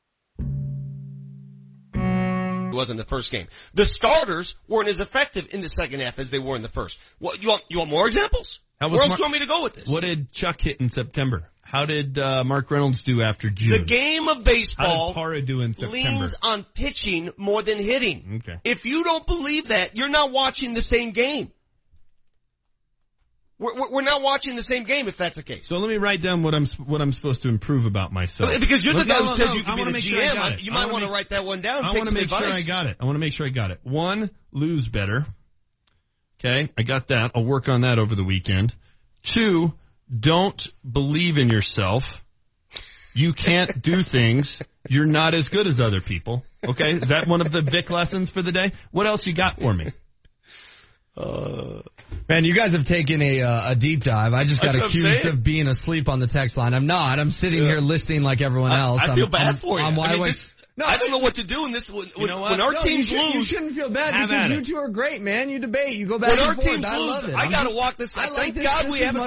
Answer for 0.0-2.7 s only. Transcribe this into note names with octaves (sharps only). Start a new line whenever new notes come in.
C#3 G3
B2 F#3